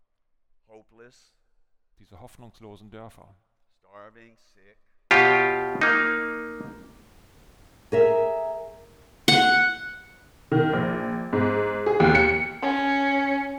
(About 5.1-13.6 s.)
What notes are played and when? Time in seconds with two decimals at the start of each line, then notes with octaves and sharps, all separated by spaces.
5.11 B2 F4 G4 C#5
5.81 A#3 D#4
7.92 G#4 A#4 E5
9.28 F#5
10.52 D#3
10.73 A#1
11.33 G#2
11.86 G#4
12.00 D#2
12.15 C#7
12.62 C#4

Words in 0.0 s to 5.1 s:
hopeless, diese hoffnungslosen Dörfer. starving, sick.